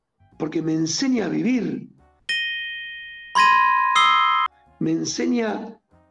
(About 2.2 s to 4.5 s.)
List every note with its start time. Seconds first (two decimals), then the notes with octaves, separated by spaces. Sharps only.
2.29 A#6 D#7 G7
3.35 B5 C6 G#6 A#6 D#7
3.95 D#6 E6 C7 G7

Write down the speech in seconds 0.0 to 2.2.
porque me enseña a vivir,